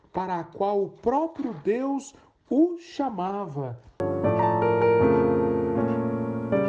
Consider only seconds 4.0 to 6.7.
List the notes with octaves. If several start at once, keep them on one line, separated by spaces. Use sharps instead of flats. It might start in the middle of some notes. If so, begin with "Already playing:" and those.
Already playing: G2 D3 F3 C#4 A4 C#5
A2 F3 A3 D5
A#5
A5
A#4
A#4
F2 C#3 F3 A3
A#2 A3 C#4
C#3 G3 D5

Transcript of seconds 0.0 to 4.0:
para a qual o próprio Deus o chamava.